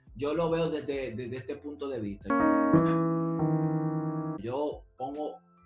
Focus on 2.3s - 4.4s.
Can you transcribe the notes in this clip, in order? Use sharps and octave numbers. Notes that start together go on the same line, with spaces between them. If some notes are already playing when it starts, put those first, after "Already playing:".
Already playing: A#3 C#4
D#4
E3
D#3